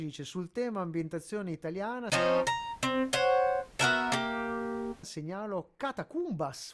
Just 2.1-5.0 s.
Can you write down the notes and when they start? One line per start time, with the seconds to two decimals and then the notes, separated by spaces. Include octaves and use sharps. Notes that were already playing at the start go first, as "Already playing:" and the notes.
2.12 F3 C4 C#4 D#4
2.47 A#5
2.83 C4
3.13 C5 C#5 F#5
3.79 B3 F#4 A#4 E5
4.12 A#3 G4